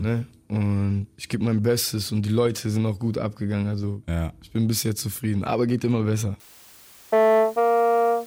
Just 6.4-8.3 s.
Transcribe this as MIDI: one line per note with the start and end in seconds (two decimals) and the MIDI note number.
7.13 7.46 57
7.57 8.18 58